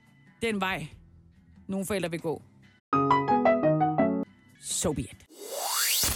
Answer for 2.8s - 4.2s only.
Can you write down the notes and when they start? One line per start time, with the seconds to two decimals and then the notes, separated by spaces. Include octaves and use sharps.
2.93 C#3 D#6
3.11 B5
3.28 G#3 G#5
3.30 B3
3.45 E5
3.63 D#3 D#5
3.80 F#5
3.98 F#3 A3 C#4 E5